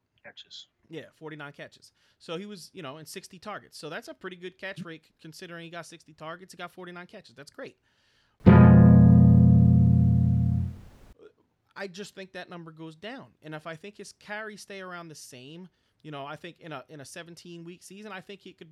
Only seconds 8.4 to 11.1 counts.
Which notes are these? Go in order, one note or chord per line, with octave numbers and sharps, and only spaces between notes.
F2 B2 F3 G#3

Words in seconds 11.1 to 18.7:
I just think that number goes down. And if I think his carries stay around the same, you know, I think in a in a 17 week season, I think he could